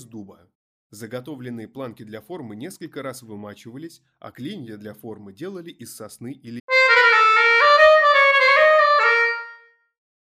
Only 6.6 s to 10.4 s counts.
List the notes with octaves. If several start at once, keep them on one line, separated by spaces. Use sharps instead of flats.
C5
A#4
B4
A#4
A4
A#4
D5
D#5
D5
C#5
C#5
C5
C#5
D#5
D5
A4
A#4